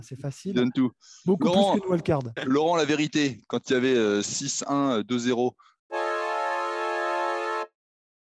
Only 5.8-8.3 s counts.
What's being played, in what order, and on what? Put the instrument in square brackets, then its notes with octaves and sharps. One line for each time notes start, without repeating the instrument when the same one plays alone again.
[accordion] F4 A4 C#5 D#5 G#5 A5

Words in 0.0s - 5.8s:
c'est facile. Il donne tout. Beaucoup Laurent, plus qu'une wildcard. Laurent, la vérité, quand il y avait 6-1, 2-0,